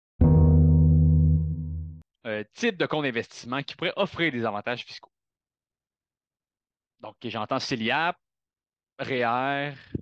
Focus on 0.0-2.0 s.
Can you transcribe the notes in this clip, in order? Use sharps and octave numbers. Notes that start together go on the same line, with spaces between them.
E2 D#3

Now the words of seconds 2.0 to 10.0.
euh, types de comptes d'investissement qui pourraient offrir des avantages fiscaux? Donc, j'entends CELIAP, REER,